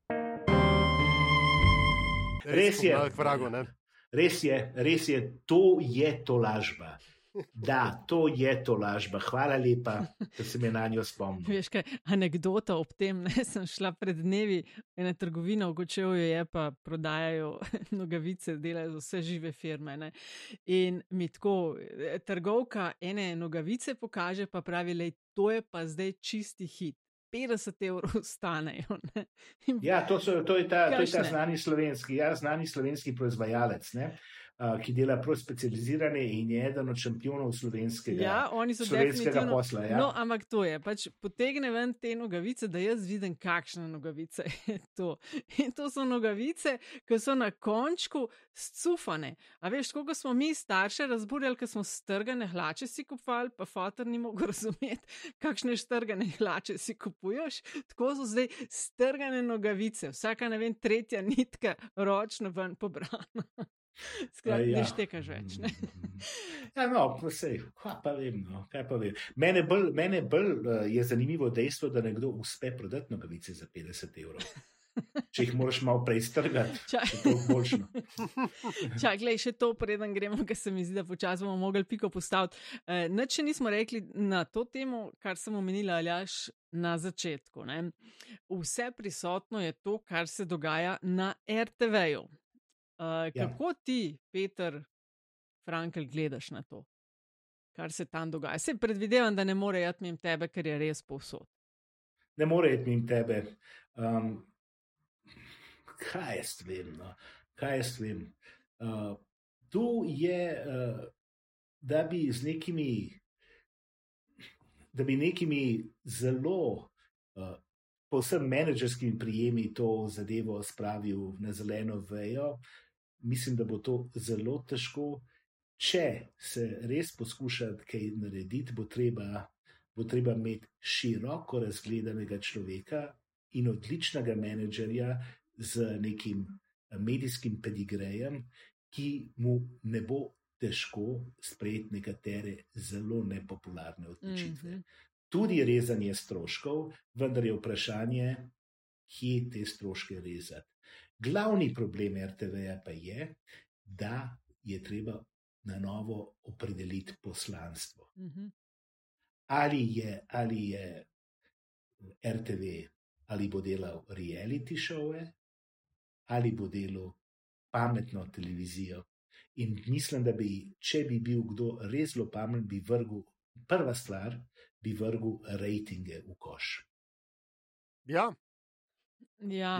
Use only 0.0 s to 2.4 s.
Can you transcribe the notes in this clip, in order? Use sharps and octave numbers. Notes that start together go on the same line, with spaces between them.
A#3 D#4
D#2 C#3 F#3 G3 C4 C6
D3
G1 F#2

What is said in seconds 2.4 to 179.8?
res je. Vrago, res je, res je, to je to lažba. Da, to je to lažba. Hvala lepa, da se mi na njo spomnil. Veš kaj, anekdota ob tem, ne sem šla pred dnevi ena trgovina, v Gočevu je pa prodajajo nogavice, delajo za vse žive firme. Ne? In mi tako trgovka ene nogavice pokaže, pa pravi, da to je pa zdaj čisti hit. 50 evrov stanejo. Ja, to, so, to, je ta, to je ta znani slovenski, ja, znani slovenski proizvajalec. Ne? Ki dela prav specializirane in je eden od šampionov slovenskega, ja, slovenskega posla. Ja. No, ampak to je, pač potegne ven te nogavice, da jaz vidim, kakšne nogavice je to. In to so nogavice, ki so na končku scufane. A veš, koliko smo mi starše razburjali, ker smo strgane hlače si kupovali, pa fotor ni mogel razumeti, kakšne strgane hlače si kupuješ. Tako so zdaj strgane nogavice, vsaka ne vem, tretja nitka ročno ven pobrana. Skratka, ja. ne štekaš več. Ne? ja, no, sej, pa vem. No, kaj pa vem. Mene bolj, mene bolj uh, je zanimivo dejstvo, da nekdo uspe prodati nogavice za 50 evrov. Če jih moraš malo prej strgati, če to boljšno. Čakaj, gledaj, še to, preden gremo, ker se mi zdi, da počasi bomo mogli piko postaviti. E, Nič nismo rekli na to temo, kar sem omenila, aljaš na začetku. Ne? Vse prisotno je to, kar se dogaja na RTV-ju. Uh, kako ja. ti, Peter, Frankel, gledaš na to, kar se tam dogaja? Se predvidevam, da ne more jeti mimo tebe, ker je res povsod. Ne more jeti mimo tebe. Um, kaj jaz vem? No? Kaj jaz vem? Uh, tu je, uh, da bi z nekimi, da bi nekimi zelo. Uh, Povsem menedžerskimi prijemi to zadevo spravil na zeleno vejo, mislim, da bo to zelo težko. Če se res poskuša kaj narediti, bo treba, bo treba imeti široko razgledanega človeka in odličnega menedžerja z nekim medijskim pedigrejem, ki mu ne bo težko sprejeti nekatere zelo nepopularne odločitve. Mm -hmm. Tudi rezanje stroškov, vendar je vprašanje, kje te stroške rezati. Glavni problem RTV-ja pa je, da je treba na novo opredeliti poslanstvo. Uh -huh. Ali je, ali je RTV, ali bo delal reality šove, ali bo delal pametno televizijo. In mislim, da bi, če bi bil kdo res zelo pameten, bi vrgel, prva stvar, bi vrgel rejtinge v koš. Ja, Ja,